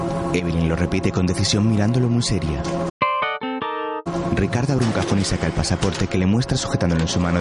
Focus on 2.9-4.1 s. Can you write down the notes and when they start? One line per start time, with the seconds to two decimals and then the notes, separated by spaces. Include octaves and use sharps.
3.02 C5 D5
3.22 A4 D5 D#5 F#5
3.41 C4 A4
3.62 D#4 A4 A#4 A5 D6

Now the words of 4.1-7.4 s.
Ricardo abre un cajón y saca el pasaporte que le muestra sujetándolo en su mano